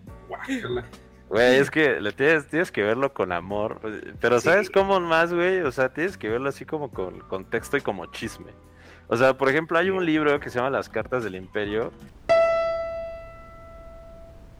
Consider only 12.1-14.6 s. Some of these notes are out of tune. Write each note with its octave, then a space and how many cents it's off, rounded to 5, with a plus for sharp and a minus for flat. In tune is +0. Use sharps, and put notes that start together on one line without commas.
E5 +10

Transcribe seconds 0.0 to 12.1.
Guácala. Güey, es que le tienes, tienes que verlo con amor. Pero Sí. ¿sabes cómo más, güey? O sea, tienes que verlo así como con contexto y como chisme. O sea, por ejemplo, hay un libro que se llama Las Cartas del Imperio,